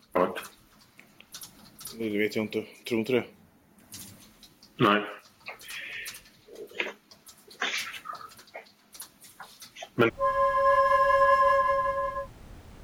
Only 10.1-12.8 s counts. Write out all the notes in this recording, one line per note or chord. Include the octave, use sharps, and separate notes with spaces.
C#5 C6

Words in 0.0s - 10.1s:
förra året? Det vet jag inte. Tror inte det. Nej. Men